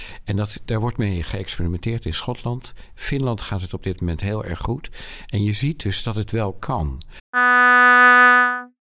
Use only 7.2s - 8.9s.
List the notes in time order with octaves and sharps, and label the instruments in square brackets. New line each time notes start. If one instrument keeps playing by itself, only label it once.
[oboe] B3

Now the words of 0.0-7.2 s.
En dat, daar wordt mee geëxperimenteerd in Schotland. Finland gaat het op dit moment heel erg goed. En je ziet dus dat het wel kan.